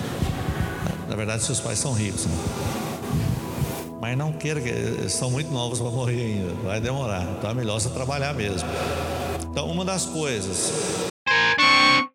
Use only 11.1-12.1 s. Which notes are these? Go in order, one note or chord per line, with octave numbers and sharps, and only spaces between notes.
A#4 C5 G#5
C4 D4 C#6